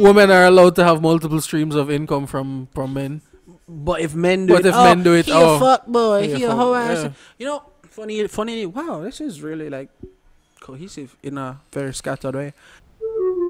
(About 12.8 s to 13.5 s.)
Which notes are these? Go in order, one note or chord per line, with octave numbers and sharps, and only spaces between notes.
A4
F#4
F4